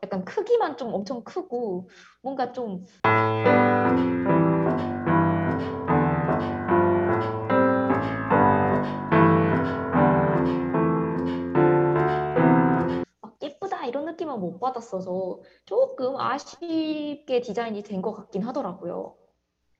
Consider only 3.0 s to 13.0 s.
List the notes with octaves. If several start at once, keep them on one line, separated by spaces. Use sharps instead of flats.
A2
G3 B3 D4
F2
E3 G3
G1
G2 E3
F1
E2 D3
G1
G2 F3
A2
G3 C4
A1
G2 D3 G3 B3
G1
G2 E3 A3
F1
E2 D3 G3
F2
E3 A3
F2
D3 F3
D2
C3 E3 B3
F2